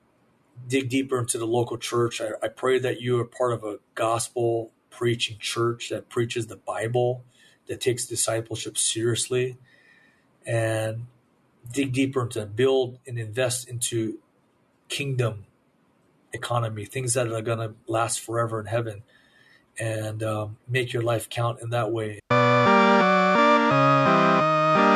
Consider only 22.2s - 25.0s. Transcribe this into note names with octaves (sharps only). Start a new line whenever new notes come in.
B2 D5
G3 A#3
F#3
A#3 D4
C#3 D#5
E3 G3 C4
D#3
G3 A#3 D4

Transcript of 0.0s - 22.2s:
Dig deeper into the local church. I, I pray that you are part of a gospel preaching church that preaches the Bible, that takes discipleship seriously and dig deeper into build and invest into kingdom economy, things that are going to last forever in heaven, and um, make your life count in that way.